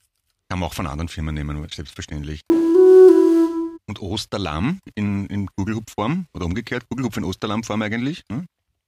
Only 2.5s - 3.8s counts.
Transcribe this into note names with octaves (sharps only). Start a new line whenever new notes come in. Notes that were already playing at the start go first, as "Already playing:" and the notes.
Already playing: E4
F#4
E4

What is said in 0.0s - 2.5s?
Kann man auch von anderen Firmen nehmen, selbstverständlich.